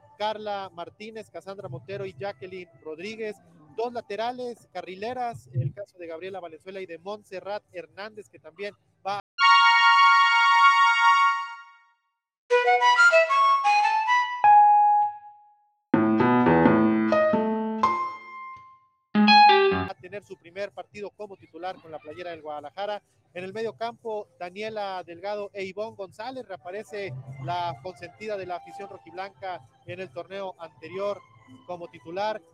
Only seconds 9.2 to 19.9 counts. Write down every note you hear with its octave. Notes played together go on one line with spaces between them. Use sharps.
A#5 C#6 F6
B4
F#5
B5
F6
E5
C#6
G#5
A5
B5
G#5
A2
B2
E2
A2
D#5
A3
C6
G#3
G#5
G4
F#2